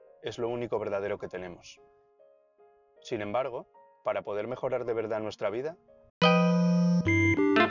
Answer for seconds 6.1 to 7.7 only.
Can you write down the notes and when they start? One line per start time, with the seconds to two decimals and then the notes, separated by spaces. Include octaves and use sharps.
6.22 F3 B4 D#5 G5
7.05 G2 E4 C7
7.37 D4 G4
7.56 A3 F4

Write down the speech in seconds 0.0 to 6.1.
Es lo único verdadero que tenemos. Sin embargo, para poder mejorar de verdad nuestra vida,